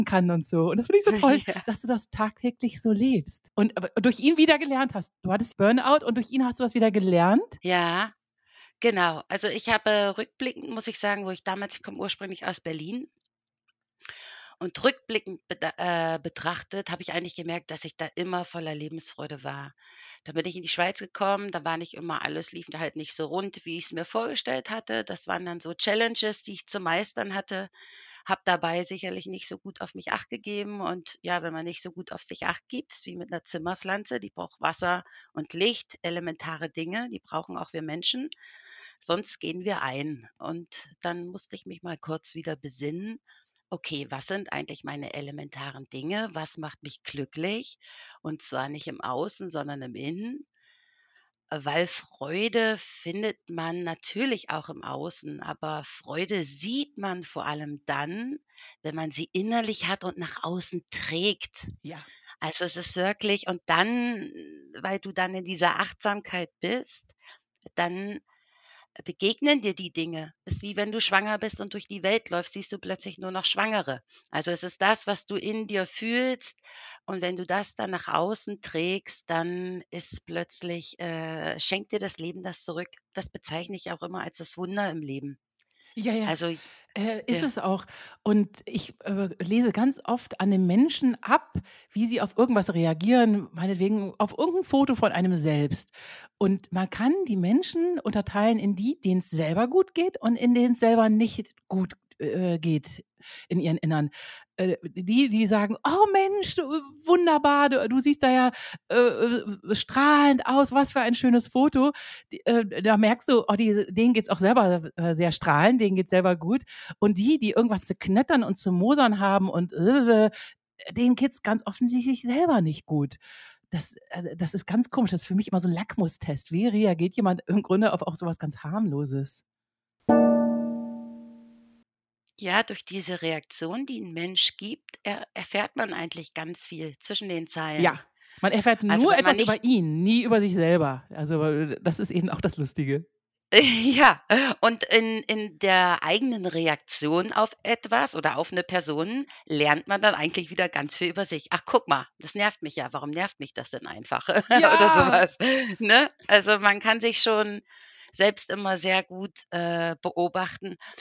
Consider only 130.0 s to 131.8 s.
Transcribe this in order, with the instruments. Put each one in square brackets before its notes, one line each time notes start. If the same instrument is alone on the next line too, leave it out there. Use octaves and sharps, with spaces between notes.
[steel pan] A#3 D#4 D5 F#5 A5